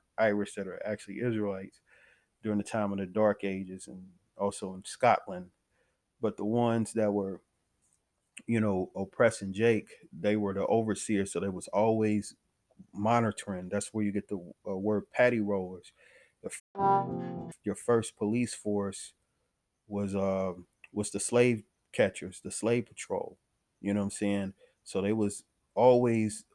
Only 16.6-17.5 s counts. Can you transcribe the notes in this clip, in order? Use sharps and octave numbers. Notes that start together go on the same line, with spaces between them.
C3 F3 G3 A#3 D4
A#2 F3 C4 G4
E3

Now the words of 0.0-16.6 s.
Irish that are actually Israelites during the time of the Dark Ages and also in Scotland. But the ones that were, you know, oppressing Jake, they were the overseers. So they was always monitoring. That's where you get the uh, word patty rollers. The,